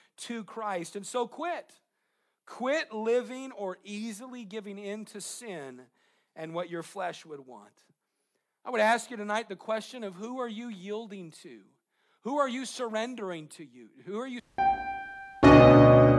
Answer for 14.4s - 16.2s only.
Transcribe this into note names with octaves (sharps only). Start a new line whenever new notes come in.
G5
D2 B2 C#4 D4 D#5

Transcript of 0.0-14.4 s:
to Christ. And so quit. Quit living or easily giving in to sin and what your flesh would want. I would ask you tonight the question of who are you yielding to? Who are you surrendering to you? Who are you